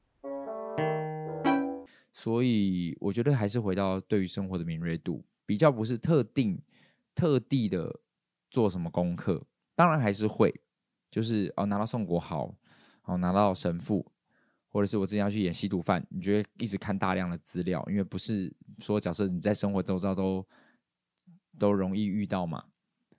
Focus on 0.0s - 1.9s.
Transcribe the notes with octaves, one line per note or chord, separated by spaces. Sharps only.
C#3 C#4
G3 A3
D#3
E2
C#4 E4 G5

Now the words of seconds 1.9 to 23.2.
所以我觉得还是回到对于生活的敏锐度，比较不是特定、特地的做什么功课，当然还是会，就是哦拿到宋国豪，哦拿到神父，或者是我之前要去演吸毒犯，你觉得一直看大量的资料，因为不是说假设你在生活周遭都都容易遇到嘛。